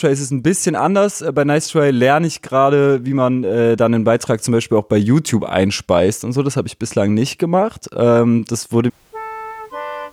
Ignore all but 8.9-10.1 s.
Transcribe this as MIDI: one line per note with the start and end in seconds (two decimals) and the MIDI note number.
9.14 9.63 69
9.71 10.04 62
9.71 10.04 71
9.71 10.04 84